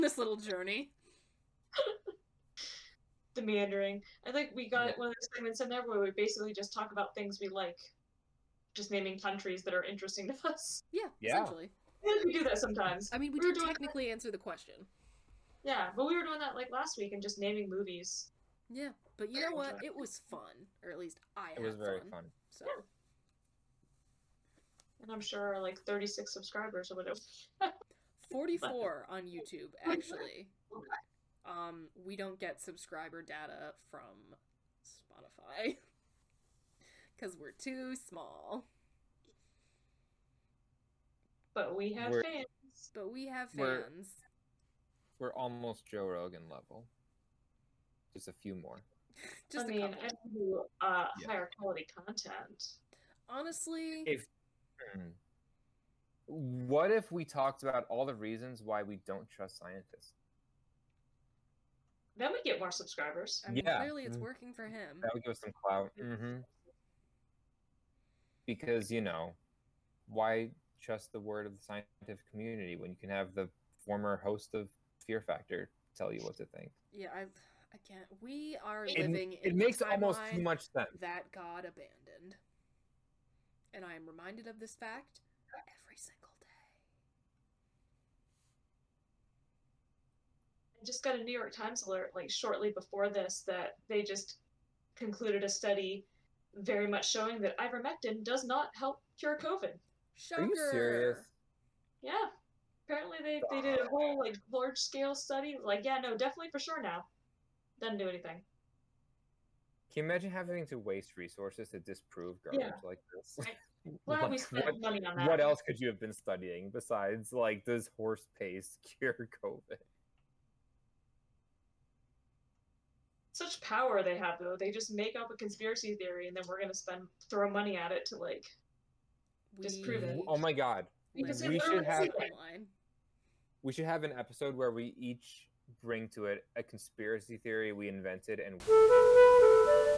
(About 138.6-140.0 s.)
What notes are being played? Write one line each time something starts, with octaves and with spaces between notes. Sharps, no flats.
A4
B4
B4
A4
D5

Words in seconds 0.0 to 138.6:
this little journey. The meandering. I think we got one of those segments in there where we basically just talk about things we like, just naming countries that are interesting to us. Yeah, Yeah. essentially. I think we do that sometimes. I mean, we We were did doing- technically answer the question. Yeah, but we were doing that like last week and just naming movies. Yeah, but you know what? It was fun, or at least I It had was very fun. fun. So And I'm sure like 36 subscribers or whatever. 44 on YouTube actually. Um, we don't get subscriber data from Spotify because we're too small. But we have We're- fans. But we have fans. We're almost Joe Rogan level. Just a few more. Just I a mean, couple. I do uh, Yeah. higher quality content. Honestly, If Hmm. what if we talked about all the reasons why we don't trust scientists? Then we get more subscribers. I mean, Yeah. clearly it's Mm. working for him. That would give us some clout. hmm Because you know, why trust the word of the scientific community when you can have the former host of Fear Factor tell you what to think? Yeah, I, I can't. We are It, living. it in makes almost too timeline much sense. that God abandoned, and I am reminded of this fact every single day. I just got a New York Times alert like shortly before this that they just concluded a study very much showing that ivermectin does not help cure COVID. Shocker! Are you serious? Yeah. Apparently they, they did a whole like large scale study. Like, yeah, no, definitely for sure now. Doesn't do anything. Can you imagine having to waste resources to disprove garbage Yeah. like this? Glad we spent what- money on that. What else could you have been studying besides like does horse paste cure COVID? Such power they have though. They just make up a conspiracy theory and then we're gonna spend throw money at it to like disprove it. Oh my god. Because we it should have is like- Line. We should have an episode where we each bring to it a conspiracy theory we invented and